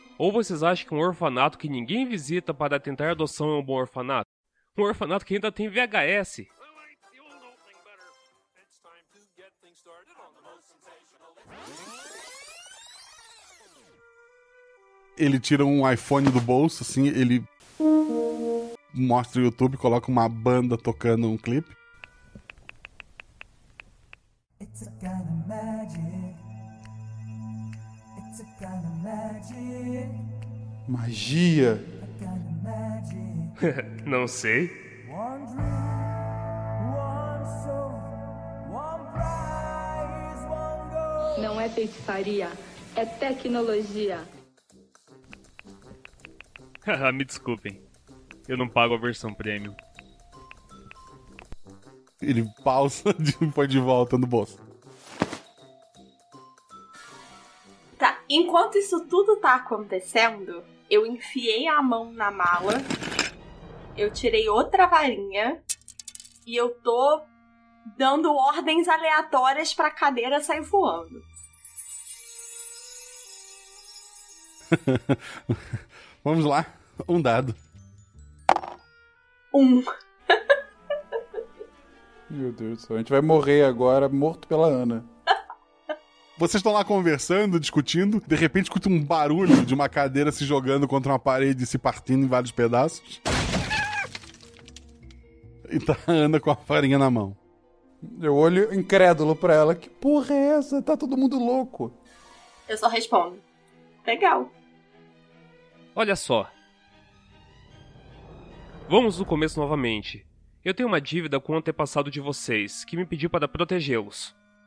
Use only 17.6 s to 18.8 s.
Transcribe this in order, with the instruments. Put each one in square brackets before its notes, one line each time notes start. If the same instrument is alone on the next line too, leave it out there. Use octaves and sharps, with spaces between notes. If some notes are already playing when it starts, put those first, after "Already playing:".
[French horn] D#4
A#3
A#3